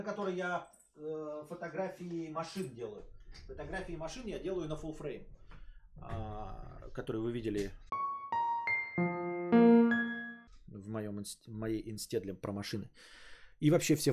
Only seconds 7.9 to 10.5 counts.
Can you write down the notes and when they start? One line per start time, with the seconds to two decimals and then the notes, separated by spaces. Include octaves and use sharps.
7.92 C#6
8.32 A#5
8.67 C7
8.98 F3
9.52 A#3
9.91 G#6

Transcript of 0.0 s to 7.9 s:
которой я э, фотографии машин делаю. Фотографии машин я делаю на full frame, э, который вы видели